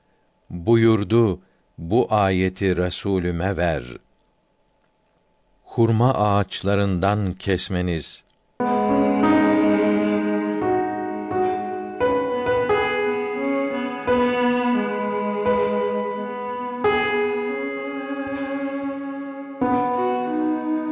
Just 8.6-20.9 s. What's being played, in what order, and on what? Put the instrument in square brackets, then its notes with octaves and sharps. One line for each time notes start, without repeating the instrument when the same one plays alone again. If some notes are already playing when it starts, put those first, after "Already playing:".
Already playing: [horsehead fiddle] G#3 [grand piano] B3
[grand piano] C#4
D#4
[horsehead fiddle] G#3 [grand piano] F#4
[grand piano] F#4
[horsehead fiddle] C#4 [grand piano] B4
[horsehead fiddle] B3
[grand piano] B4
G#4
[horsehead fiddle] B3
C#4
B3
[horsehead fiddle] B3 [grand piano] B4
[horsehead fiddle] G#3
[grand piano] B4
[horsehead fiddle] B3
[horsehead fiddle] B3 [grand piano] G#4
[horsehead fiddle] C#4
[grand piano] B3
[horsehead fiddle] F#4
D#4